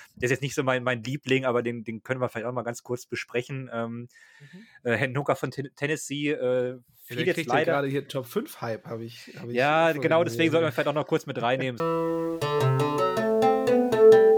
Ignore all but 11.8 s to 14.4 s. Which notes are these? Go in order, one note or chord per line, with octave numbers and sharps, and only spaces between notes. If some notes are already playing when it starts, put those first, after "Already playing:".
Already playing: E3
D3
C3
D3
F#3
A3
C4
B3
A3
G3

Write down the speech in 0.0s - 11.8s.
Der ist jetzt nicht so mein, mein Liebling, aber den, den können wir vielleicht auch mal ganz kurz besprechen. Ähm, mhm. äh, Hendon Hooker von Ten Tennessee, äh, viel jetzt leider. gerade hier Top 5 Hype, habe ich, hab ich. Ja, genau, deswegen sollten wir vielleicht auch noch kurz mit reinnehmen.